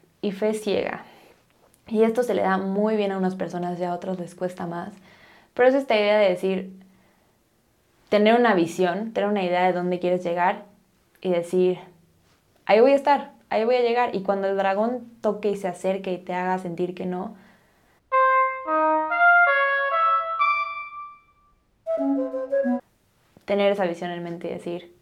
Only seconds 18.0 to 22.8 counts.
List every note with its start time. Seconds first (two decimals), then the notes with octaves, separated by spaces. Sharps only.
18.12 C5
18.67 D#4
19.11 F5
19.47 C#5
19.92 E5
20.40 D6
21.87 E5
21.98 C#4
22.16 C5
22.32 C5
22.50 C#5
22.63 B3